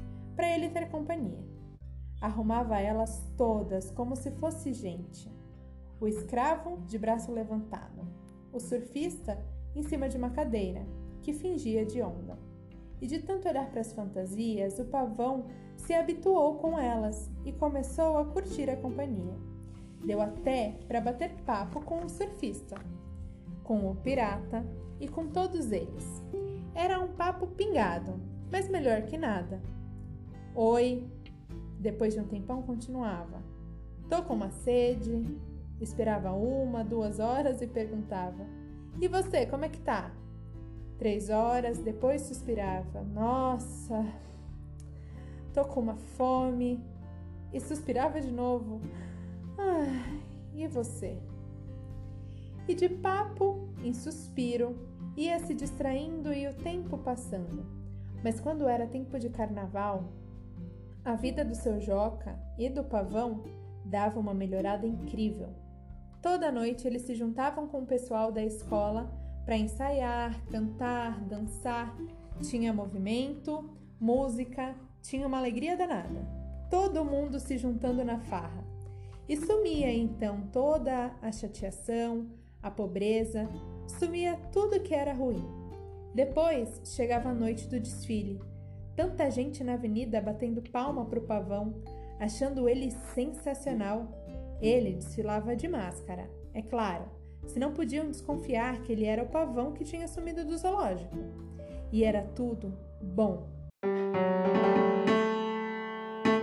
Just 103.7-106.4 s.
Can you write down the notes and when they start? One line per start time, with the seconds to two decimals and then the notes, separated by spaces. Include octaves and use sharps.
103.83 G3
104.14 F#3
104.45 G3
104.55 A3
104.63 G3
104.76 A3
105.07 A3
106.25 A3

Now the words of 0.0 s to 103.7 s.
para ele ter companhia. Arrumava elas todas como se fosse gente. O escravo de braço levantado, o surfista em cima de uma cadeira, que fingia de onda. E de tanto olhar para as fantasias, o pavão se habituou com elas e começou a curtir a companhia. Deu até para bater papo com o surfista, com o pirata e com todos eles. Era um papo pingado, mas melhor que nada. Oi, depois de um tempão continuava. Tô com uma sede. Esperava uma, duas horas e perguntava: E você, como é que tá? Três horas, depois suspirava: Nossa, tô com uma fome. E suspirava de novo: Ai, e você? E de papo em suspiro, ia se distraindo e o tempo passando. Mas quando era tempo de carnaval, a vida do seu Joca e do pavão dava uma melhorada incrível. Toda noite eles se juntavam com o pessoal da escola para ensaiar, cantar, dançar. Tinha movimento, música, tinha uma alegria danada. Todo mundo se juntando na farra. E sumia então toda a chateação, a pobreza, sumia tudo que era ruim. Depois chegava a noite do desfile. Tanta gente na avenida batendo palma para o pavão, achando ele sensacional. Ele desfilava de máscara, é claro, se não podiam desconfiar que ele era o pavão que tinha sumido do zoológico. E era tudo bom,